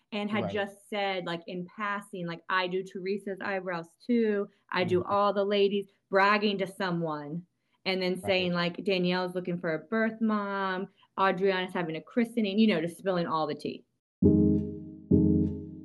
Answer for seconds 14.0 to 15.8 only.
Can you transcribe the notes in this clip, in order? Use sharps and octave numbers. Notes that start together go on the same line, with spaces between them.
F2 D#3 G#3
F2 D#3 G#3